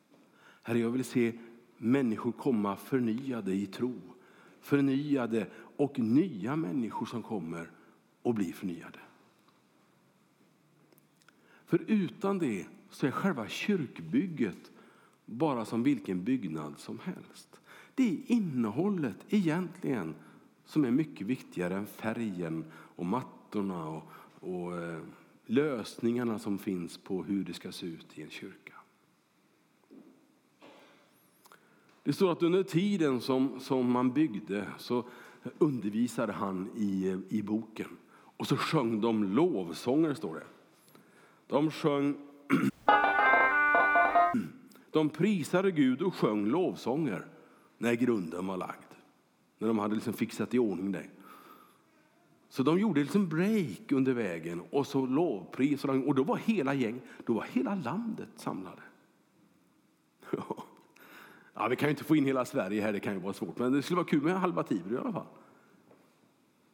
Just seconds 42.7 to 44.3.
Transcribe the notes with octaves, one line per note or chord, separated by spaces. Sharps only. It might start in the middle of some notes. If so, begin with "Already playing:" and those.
D4 G#4
G4
D4
C4 G#4
G4
F4
G4
D4
F4
G4
F4
G4
D#4
F4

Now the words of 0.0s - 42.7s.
Herre, jag vill se människor komma förnyade i tro. Förnyade och nya människor som kommer och blir förnyade. För utan det så är själva kyrkbygget bara som vilken byggnad som helst. Det är innehållet egentligen som är mycket viktigare än färgen och mattorna och, och eh, lösningarna som finns på hur det ska se ut i en kyrka. Det står att under tiden som, som man byggde så undervisade han i, i boken. Och så sjöng de lovsånger, står det. De, sjöng,